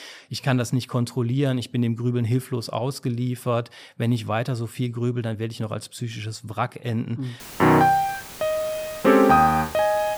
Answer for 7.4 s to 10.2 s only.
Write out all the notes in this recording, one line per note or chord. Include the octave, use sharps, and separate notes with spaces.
F#2 B2 D#3
G5
D#5
G#3 C4 C#4 G4 A4 C#5
D#2 G5 D#6
D#5 G#5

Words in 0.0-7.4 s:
Ich kann das nicht kontrollieren, ich bin dem Grübeln hilflos ausgeliefert. Wenn ich weiter so viel grübel, dann werde ich noch als psychisches Wrack enden. Mhm.